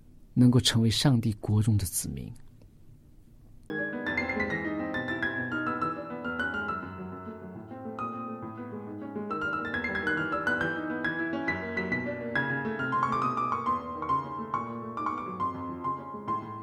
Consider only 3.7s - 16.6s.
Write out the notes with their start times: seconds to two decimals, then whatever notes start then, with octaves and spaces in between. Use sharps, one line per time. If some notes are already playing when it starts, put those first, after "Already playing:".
Already playing: D#3 G#3 G#6
3.78 D4
3.93 B3
4.07 E2 A6
4.17 C7
4.21 C4
4.29 C7
4.36 G#3 B6
4.50 E3 A#6
4.65 D#4
4.79 C4
4.93 B2 A6
5.08 E4 A6
5.23 C4 G#6
5.38 B2
5.52 D#4 F6
5.67 B3 E6
5.82 E3 E6
5.96 D4
6.10 B3
6.25 E2 F6
6.39 C#4 F#6
6.53 G#3 F6
6.68 F#2 E6
6.82 F#2
6.98 F#3
7.12 F#2
7.26 A3
7.41 F#3
7.55 A2
7.71 C4
7.85 A3
7.99 A#2 D#6
8.13 C4
8.28 A3
8.42 A2
8.57 B3
8.72 G#3
8.87 G#2
9.02 C#4
9.15 G#3
9.29 D#3 E6
9.41 D4 F6
9.53 E6
9.59 A#3
9.65 A6
9.73 E2 G#6
9.84 C7
9.88 G3
9.95 G#6
10.02 D#3 F#6
10.17 E3 F6
10.32 D4 E6
10.46 B3 F#6
10.60 E3 G6
10.76 D#4
10.90 B3
11.05 E3 G#6
11.19 E4
11.33 C#4
11.47 F#2 B6
11.62 A#3
11.76 F#3 B6
11.91 B2 B6
12.06 D4
12.21 A#3
12.36 C#3 G#6
12.50 C#3
12.65 A3
12.79 C3 F6
12.92 C3 C6
13.03 C#6
13.08 A3 D6
13.22 B2 D#6
13.37 B2 D6
13.52 A#3 C#6
13.66 E2 C6
13.81 E2
13.95 D#3
14.02 C#6
14.09 C#3 C6
14.25 C#4
14.39 A3
14.53 A#2 C#6
14.68 A#2
14.82 A3
14.97 G#2 D6
15.06 C#6
15.12 B3
15.18 D6
15.26 F#3
15.40 F2 C6
15.54 F2
15.69 F3
15.84 C#3 C6
15.99 C#4
16.14 G#3
16.27 A2 C6
16.42 A2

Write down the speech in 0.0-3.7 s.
能够成为上帝国中的子民。